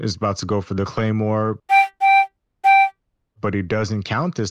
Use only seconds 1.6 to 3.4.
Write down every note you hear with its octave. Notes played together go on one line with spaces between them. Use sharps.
G5
G5
G5